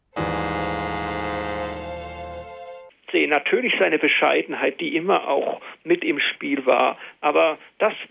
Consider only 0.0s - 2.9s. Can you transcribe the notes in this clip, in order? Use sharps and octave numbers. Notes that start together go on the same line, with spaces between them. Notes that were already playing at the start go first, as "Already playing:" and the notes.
D#1 G#2 E3 A4 C5 D5 F5